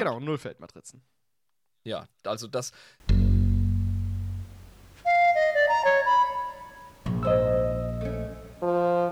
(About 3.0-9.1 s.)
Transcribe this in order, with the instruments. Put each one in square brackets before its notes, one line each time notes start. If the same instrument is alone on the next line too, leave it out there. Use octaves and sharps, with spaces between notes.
[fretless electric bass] F#1
[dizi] F5
D#5
D5
A#5
C#5
B5
[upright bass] A#1
[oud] G#2 C5 [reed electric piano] D#5 E6
[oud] A3 C#4
[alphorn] F3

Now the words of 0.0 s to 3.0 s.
Genau, Nullfeldmatrizen. Ja, also das,